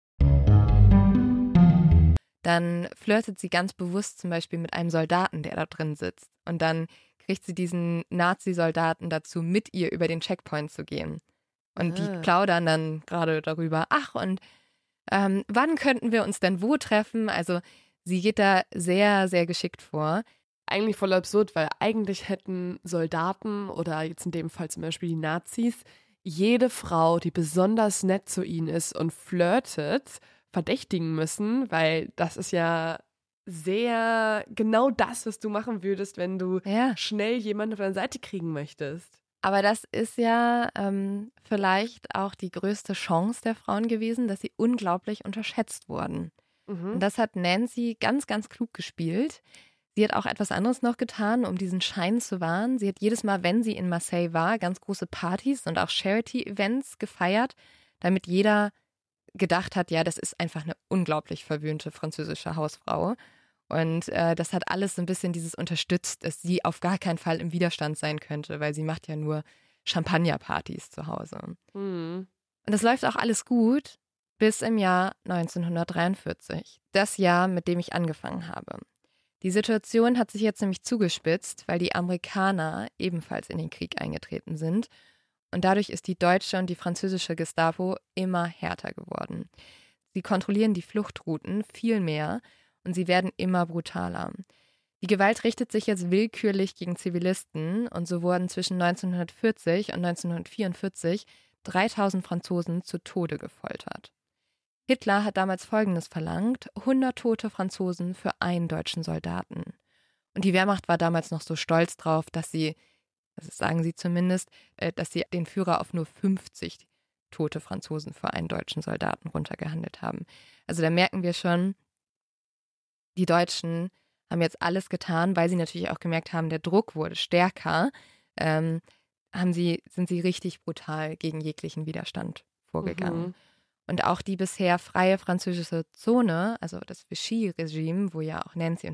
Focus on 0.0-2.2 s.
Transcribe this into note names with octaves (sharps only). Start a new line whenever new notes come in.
C#2
G#2
G1
G3
B3
F3
D#3
E2